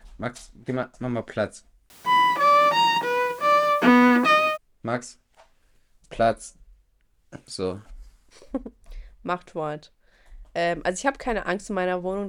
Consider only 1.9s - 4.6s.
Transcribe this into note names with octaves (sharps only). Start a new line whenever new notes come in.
B5
D5
A#5
B4
D5
B3
D#5